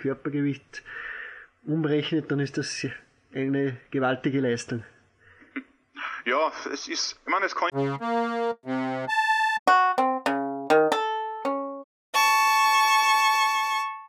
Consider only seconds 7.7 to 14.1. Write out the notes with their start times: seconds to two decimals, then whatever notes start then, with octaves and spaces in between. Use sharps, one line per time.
7.74 C#3
8.00 A#3
8.66 C3
9.08 A5
9.67 F#4
9.98 C4
10.26 C#3
10.70 D#3
10.92 A4
11.45 C#4
12.14 A5 C#6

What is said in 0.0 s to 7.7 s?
Körpergewicht umrechnet, dann ist das eine gewaltige Leistung. Ja, es ist, ich meine, es kann